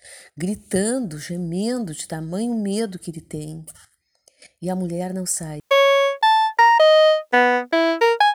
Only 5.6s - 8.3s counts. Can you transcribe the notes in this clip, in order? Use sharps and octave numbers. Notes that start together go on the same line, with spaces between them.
C#5
A5
A#5
D#5
B3
E4
A#4
G#5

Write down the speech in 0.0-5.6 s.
gritando, gemendo de tamanho medo que ele tem. E a mulher não sai.